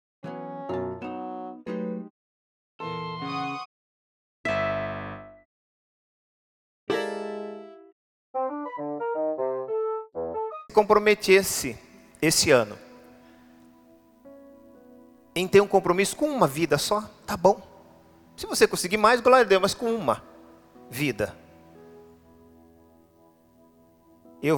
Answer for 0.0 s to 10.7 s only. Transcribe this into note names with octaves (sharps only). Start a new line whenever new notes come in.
E3 F#3 B3 C#4
F#2 B2 F4 A5
F#3 B3 D#4 E7
F#3 G#3 A3 D#4 G4 B4 C#5
E2 A#2 A4 C6
C#3 F#5 C#6 D#6
G1 E5 B6
G#3 E4 G4 A4 A#4 D5 F5 A#5
C4
D4
B5
D3
A#4
D#3
C3
A4
E2
A4
D#6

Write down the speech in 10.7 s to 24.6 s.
comprometesse esse ano em ter um compromisso com uma vida só, tá bom. Se você conseguir mais, glória a Deus, mas com uma vida. Eu